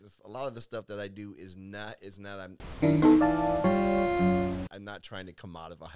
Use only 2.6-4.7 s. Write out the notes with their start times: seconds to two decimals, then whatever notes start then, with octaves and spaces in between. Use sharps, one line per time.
2.82 F#2 D#3 D4 E4
3.02 E3 B3 D#4 A4
3.21 E3 D5 F5 A5
3.64 G3 F4 C#5
4.19 F#2